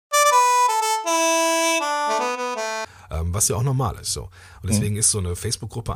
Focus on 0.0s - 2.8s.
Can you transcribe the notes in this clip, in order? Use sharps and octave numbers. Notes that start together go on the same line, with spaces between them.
D5
D5
B4
A4
A4
E4
D4
A3
B3
B3
A3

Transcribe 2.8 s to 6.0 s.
ähm, was ja auch normal ist. So. Und deswegen mhm. ist so eine Facebook-Gruppe